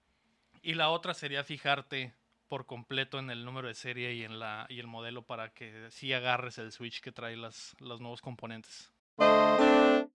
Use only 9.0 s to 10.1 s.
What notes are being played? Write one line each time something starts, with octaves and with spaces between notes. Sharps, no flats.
D3 A3 C5 D#5 C6
A3 C4 D4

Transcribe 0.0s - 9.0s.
Y la otra sería fijarte por completo en el número de serie y en la y el modelo para que sí agarres el Switch que trae las, los nuevos componentes.